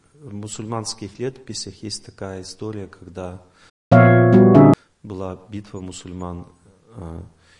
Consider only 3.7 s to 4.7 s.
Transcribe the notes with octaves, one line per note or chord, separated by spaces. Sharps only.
A#2 F3 B3 C#5 E5 F5
G3 B3 F#4
D3 C#4 D#4 G#4 E5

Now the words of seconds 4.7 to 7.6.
была битва мусульман, а,